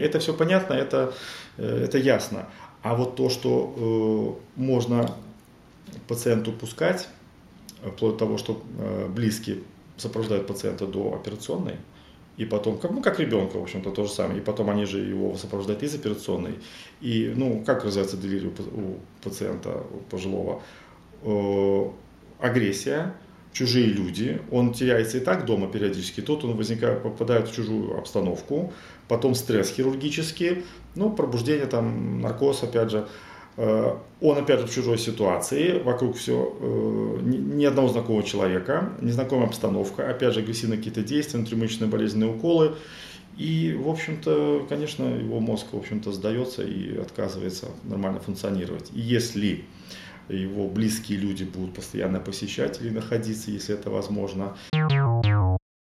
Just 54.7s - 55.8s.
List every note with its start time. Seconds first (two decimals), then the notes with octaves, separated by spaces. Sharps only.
54.73 D#3
54.90 C#3
55.06 A#2
55.23 G#2
55.41 F#2